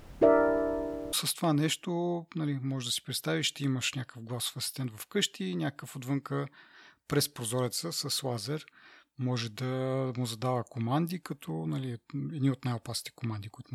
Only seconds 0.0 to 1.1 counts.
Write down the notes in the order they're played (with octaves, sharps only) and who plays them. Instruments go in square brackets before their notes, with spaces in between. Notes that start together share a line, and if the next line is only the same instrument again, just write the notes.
[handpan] D4 E4 G4 A#4 D5 E5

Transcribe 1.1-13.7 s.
с това нещо, нали, може да си представиш, ще имаш някакъв гласов асистент вкъщи, някакъв отвънка през прозореца с лазер може да му задава команди, като нали, едни от най-опасните команди, които